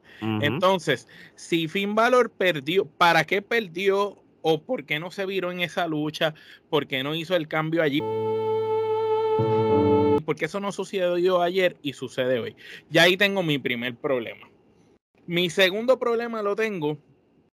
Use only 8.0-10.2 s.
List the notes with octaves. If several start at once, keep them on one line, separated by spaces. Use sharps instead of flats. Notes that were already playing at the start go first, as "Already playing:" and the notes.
Already playing: A2 A4
A2
G2